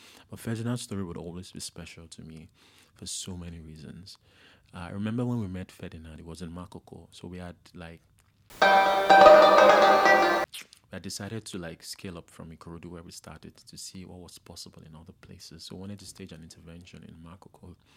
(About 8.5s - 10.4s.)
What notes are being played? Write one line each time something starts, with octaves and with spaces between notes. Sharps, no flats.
G3 G5
G3
G3 G5
D5
D#5
D4
D5
G#3 C5
G#4
D4 G4
F3 G4
F4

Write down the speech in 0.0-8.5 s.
But Ferdinand's story would always be special to me for so many reasons. I remember when we met Ferdinand, it was in Makoko. So we had like